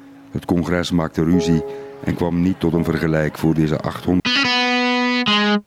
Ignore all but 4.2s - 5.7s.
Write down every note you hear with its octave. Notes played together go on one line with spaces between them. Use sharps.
B3
C#4
B3
G#3